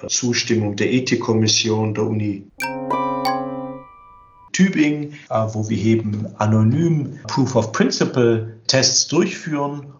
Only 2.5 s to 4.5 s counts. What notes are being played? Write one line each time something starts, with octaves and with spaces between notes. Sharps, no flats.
C#3 C4 A#5 G6 D7
B5 D6
G5 C6 G#6